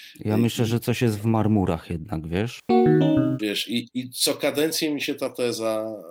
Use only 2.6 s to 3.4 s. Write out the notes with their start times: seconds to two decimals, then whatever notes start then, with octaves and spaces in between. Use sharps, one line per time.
2.69 A#3 F#4
2.86 D#3
3.01 C#4 D#4
3.17 C3